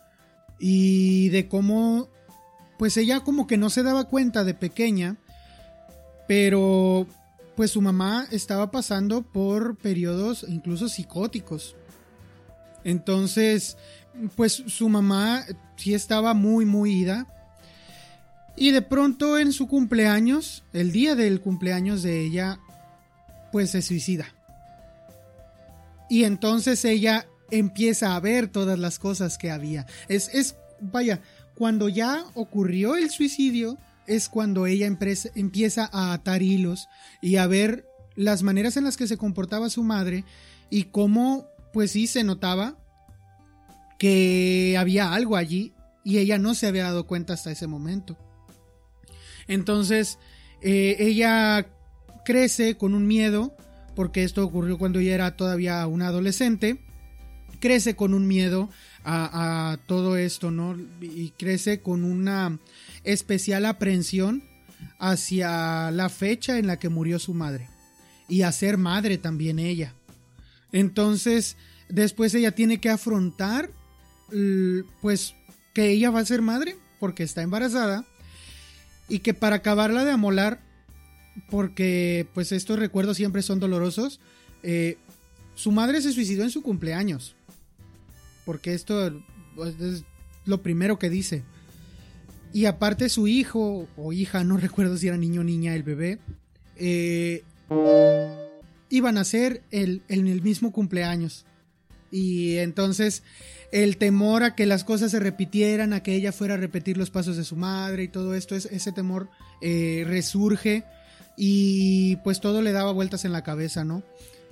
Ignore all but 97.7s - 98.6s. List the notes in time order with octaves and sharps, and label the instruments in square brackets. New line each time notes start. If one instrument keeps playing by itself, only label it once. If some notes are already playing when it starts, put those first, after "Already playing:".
Already playing: [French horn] D#3
[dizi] D5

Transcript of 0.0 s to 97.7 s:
y de cómo, pues ella como que no se daba cuenta de pequeña, pero pues su mamá estaba pasando por periodos incluso psicóticos. Entonces, pues su mamá sí estaba muy, muy ida y de pronto en su cumpleaños, el día del cumpleaños de ella, pues se suicida. Y entonces ella empieza a ver todas las cosas que había. Es, es, vaya, cuando ya ocurrió el suicidio, es cuando ella empieza a atar hilos y a ver las maneras en las que se comportaba su madre y cómo, pues sí, se notaba que había algo allí y ella no se había dado cuenta hasta ese momento. Entonces, eh, ella crece con un miedo, porque esto ocurrió cuando ella era todavía una adolescente, crece con un miedo a, todo esto, ¿no? Y crece con una especial aprehensión hacia la fecha en la que murió su madre y a ser madre también ella. Entonces, después ella tiene que afrontar, pues, que ella va a ser madre porque está embarazada y que para acabarla de amolar, porque pues estos recuerdos siempre son dolorosos, eh, su madre se suicidó en su cumpleaños, porque esto pues, es lo primero que dice. Y aparte su hijo o hija, no recuerdo si era niño o niña el bebé, eh,